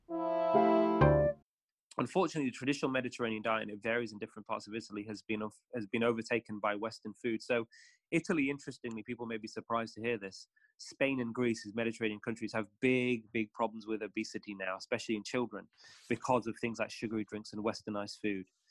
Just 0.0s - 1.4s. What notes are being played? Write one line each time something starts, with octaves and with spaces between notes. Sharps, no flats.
F3 E4
A3 G4 E5 F5
D2 C5 D5 G5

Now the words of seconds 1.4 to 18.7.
unfortunately, the traditional Mediterranean diet, and it varies in different parts of Italy, has been has been overtaken by Western food. So, Italy, interestingly, people may be surprised to hear this. Spain and Greece, as Mediterranean countries, have big, big problems with obesity now, especially in children, because of things like sugary drinks and Westernized food.